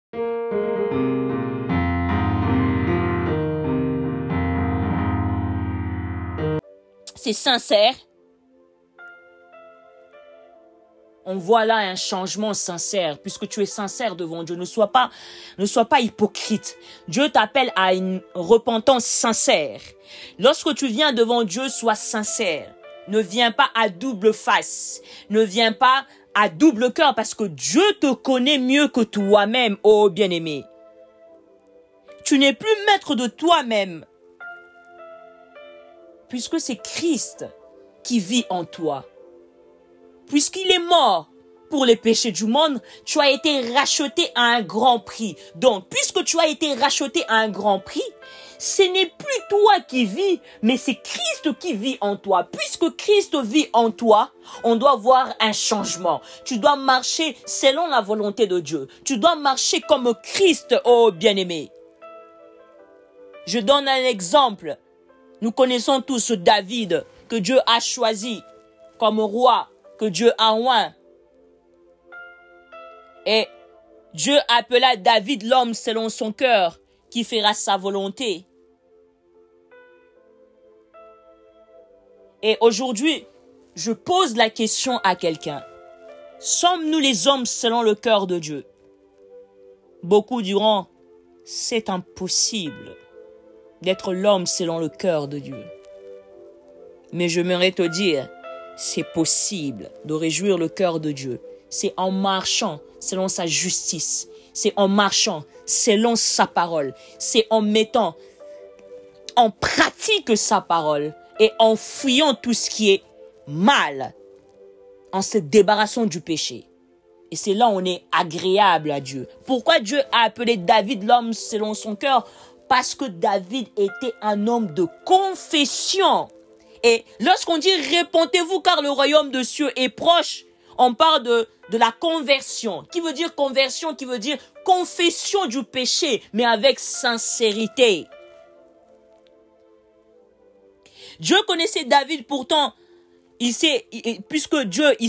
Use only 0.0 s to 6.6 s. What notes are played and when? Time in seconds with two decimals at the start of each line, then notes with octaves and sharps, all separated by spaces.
0.13 A#3
0.51 G#3
0.63 A#3
0.76 G#3
0.91 C3
1.29 A#2
1.69 F2
2.09 G#2
2.42 A#2
2.47 C3
2.87 F3
3.26 D#3
3.64 C3
4.04 A#2
4.30 F2
4.55 G#2
4.82 G#2
4.90 F2
4.98 G#2
6.38 D#3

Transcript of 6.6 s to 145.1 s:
c'est sincère, on voit là un changement sincère, puisque tu es sincère devant Dieu. Ne sois pas, ne sois pas hypocrite. Dieu t'appelle à une repentance sincère. Lorsque tu viens devant Dieu, sois sincère. Ne viens pas à double face. Ne viens pas à double cœur, parce que Dieu te connaît mieux que toi-même, ô bien-aimé. Tu n'es plus maître de toi-même, puisque c'est Christ qui vit en toi puisqu'il est mort pour les péchés du monde, tu as été racheté à un grand prix. Donc, puisque tu as été racheté à un grand prix, ce n'est plus toi qui vis, mais c'est Christ qui vit en toi. Puisque Christ vit en toi, on doit voir un changement. Tu dois marcher selon la volonté de Dieu. Tu dois marcher comme Christ, oh bien-aimé. Je donne un exemple. Nous connaissons tous David que Dieu a choisi comme roi que Dieu a oint. Et Dieu appela David l'homme selon son cœur, qui fera sa volonté. Et aujourd'hui, je pose la question à quelqu'un. Sommes-nous les hommes selon le cœur de Dieu? Beaucoup diront, c'est impossible d'être l'homme selon le cœur de Dieu. Mais je j'aimerais te dire, c'est possible de réjouir le cœur de Dieu. C'est en marchant selon sa justice. C'est en marchant selon sa parole. C'est en mettant en pratique sa parole et en fuyant tout ce qui est mal, en se débarrassant du péché. Et c'est là où on est agréable à Dieu. Pourquoi Dieu a appelé David l'homme selon son cœur? Parce que David était un homme de confession. Et lorsqu'on dit répondez-vous car le royaume de cieux est proche, on parle de, de la conversion. Qui veut dire conversion? Qui veut dire confession du péché, mais avec sincérité. Dieu connaissait David pourtant. Il sait, puisque Dieu, il